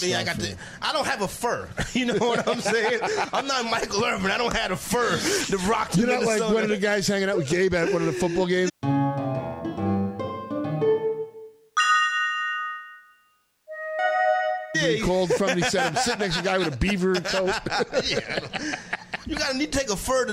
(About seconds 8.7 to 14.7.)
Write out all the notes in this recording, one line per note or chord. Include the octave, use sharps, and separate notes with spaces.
C#3
C3
E2
E4
G2
C5
D4
D#3
A4
D#6 F#6 A#6 F7
D#5
F#5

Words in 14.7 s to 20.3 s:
Yeah. and he called from. and He said, "I'm sitting next to a guy with a beaver coat." yeah. You gotta need to take a fur to.